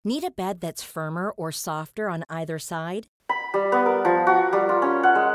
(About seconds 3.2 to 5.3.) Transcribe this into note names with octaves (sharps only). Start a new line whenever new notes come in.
B5
G3
B3
A#4
F3
F#4
G3
F4
C#4
F#5
G#3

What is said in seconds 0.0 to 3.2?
Need a bed that's firmer or softer on either side?